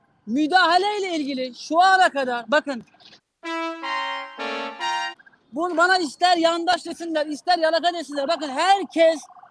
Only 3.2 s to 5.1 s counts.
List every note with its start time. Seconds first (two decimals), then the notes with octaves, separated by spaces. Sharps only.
3.44 E4
3.83 C#4 G5 A#5 C6
4.39 A3 A#3 C#4 A4 D5
4.80 F4 G5 A#5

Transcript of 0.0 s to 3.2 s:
müdahale ile ilgili şu ana kadar bakın